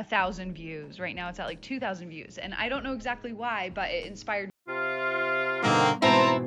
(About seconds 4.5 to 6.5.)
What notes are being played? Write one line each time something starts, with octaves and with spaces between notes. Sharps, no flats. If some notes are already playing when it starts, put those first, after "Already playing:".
C3 F4
G2 B2 D3 D#3 A#3 C4
G#2 B2 E3 C4 E4 C5 A5 A#5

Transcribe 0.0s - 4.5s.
thousand views. Right now it's at like 2,000 views. And I don't know exactly why, but it inspired